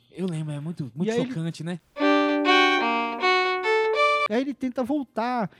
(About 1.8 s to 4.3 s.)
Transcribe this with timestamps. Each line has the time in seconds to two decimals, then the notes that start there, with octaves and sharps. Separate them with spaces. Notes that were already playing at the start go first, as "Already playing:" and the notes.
1.97 D4 G4
2.46 F#4 G5
2.81 A#3
3.21 F#4
3.64 A4
3.95 D5 D6